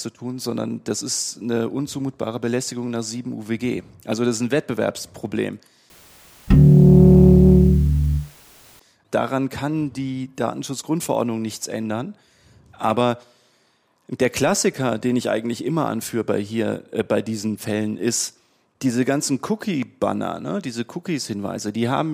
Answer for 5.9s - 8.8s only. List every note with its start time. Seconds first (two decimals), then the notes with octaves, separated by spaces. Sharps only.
6.50 D2 F#3 C4